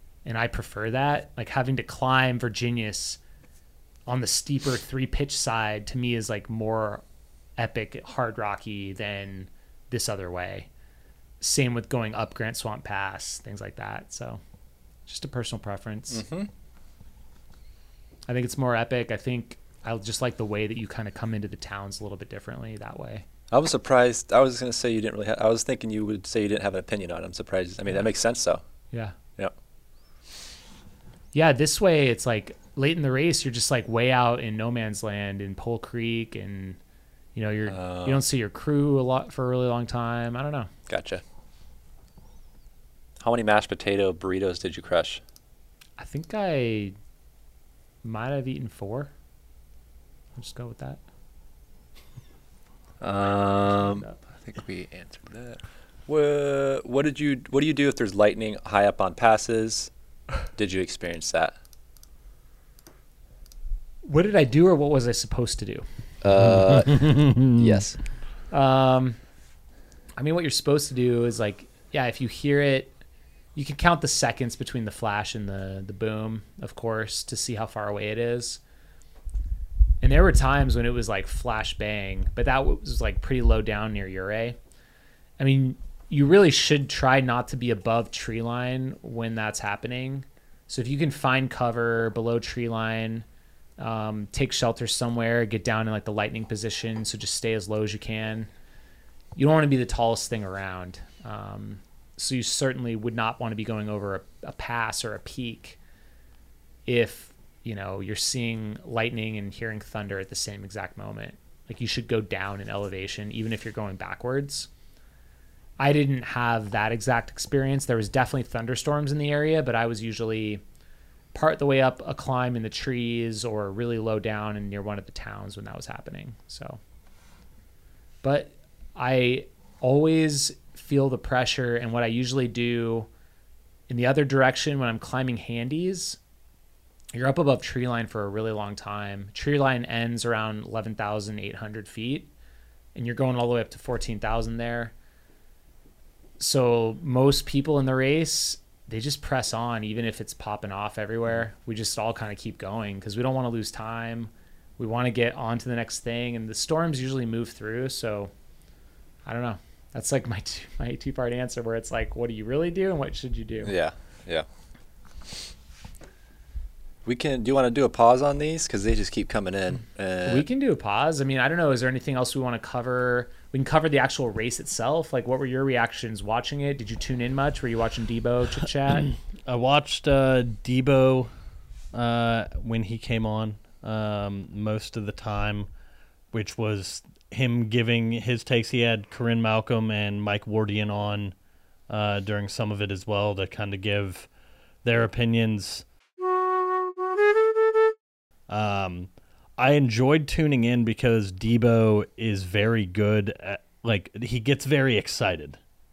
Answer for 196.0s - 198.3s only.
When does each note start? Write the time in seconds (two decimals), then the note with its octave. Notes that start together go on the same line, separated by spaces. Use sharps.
196.19 F#4
196.97 F#4
197.16 G#4
197.34 A4
197.54 A4
197.73 A4